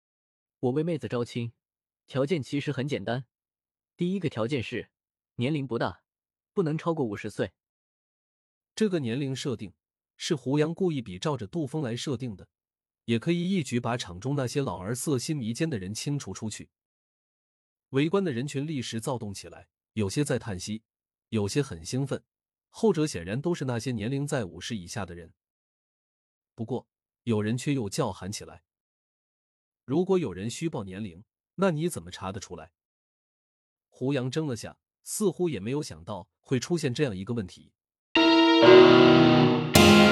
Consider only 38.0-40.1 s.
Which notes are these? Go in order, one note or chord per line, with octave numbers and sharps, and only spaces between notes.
E4 A#4 A#5
B2 D#3 F#4 B4 D5
D#3 G#3 C4 F4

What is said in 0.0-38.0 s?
我为妹子招亲，条件其实很简单。第一个条件是年龄不大，不能超过五十岁。这个年龄设定是胡杨故意比照着杜峰来设定的，也可以一举把场中那些老而色心迷奸的人清除出去。围观的人群立时躁动起来，有些在叹息，有些很兴奋。后者显然都是那些年龄在五十以下的人。不过，有人却又叫喊起来。如果有人虚报年龄，那你怎么查得出来？胡杨怔了下，似乎也没有想到会出现这样一个问题。